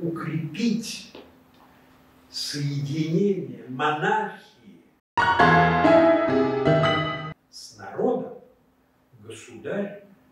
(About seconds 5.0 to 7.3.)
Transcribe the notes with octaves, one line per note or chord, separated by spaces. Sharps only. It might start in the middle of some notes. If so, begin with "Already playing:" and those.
A#5 C#6 F#6
E2 A4 F5 C6 G#6
D#4 E4 E5 G#5
C3 G#4
D#3 E5
D#6 B6 F#7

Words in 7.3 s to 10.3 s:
с народом, государь